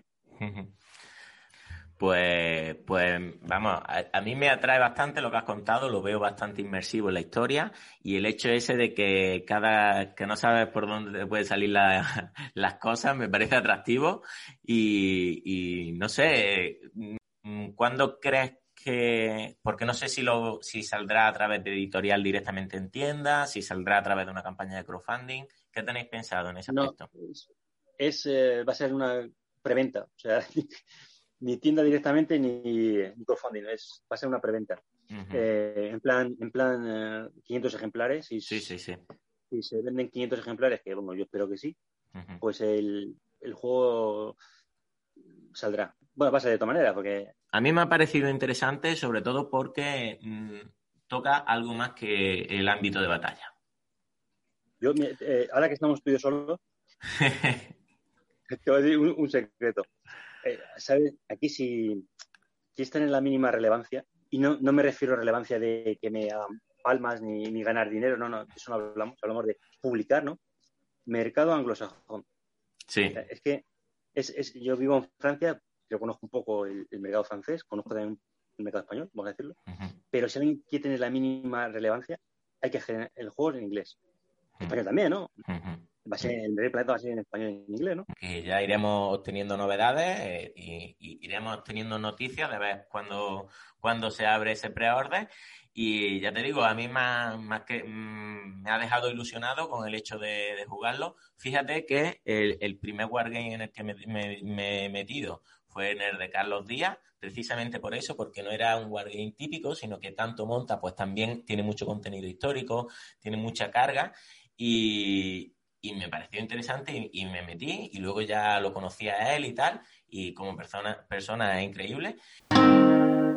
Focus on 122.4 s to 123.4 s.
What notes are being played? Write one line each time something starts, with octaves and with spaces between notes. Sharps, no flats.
D#3 C4